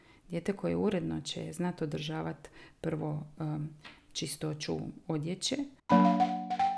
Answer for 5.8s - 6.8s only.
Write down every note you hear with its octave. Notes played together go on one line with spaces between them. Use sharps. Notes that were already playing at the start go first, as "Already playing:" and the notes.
F#3 A#3 D4 B5
F5
F#5
F#5
G5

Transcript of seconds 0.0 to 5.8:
Dijete koje je uredno će znati održavati prvo čistoću odjeće,